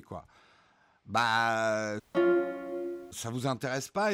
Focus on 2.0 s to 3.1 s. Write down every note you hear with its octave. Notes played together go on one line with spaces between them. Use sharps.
C#4 F4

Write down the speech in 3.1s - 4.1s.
ça vous intéresse pas